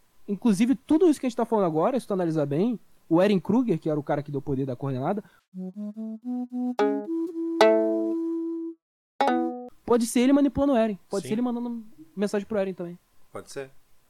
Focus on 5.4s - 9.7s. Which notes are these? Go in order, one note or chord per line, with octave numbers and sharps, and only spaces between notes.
F#3
G#3
A3
B3
B3
G#3 C#4
E4
F#4
E4
A3
C#4
B3 E4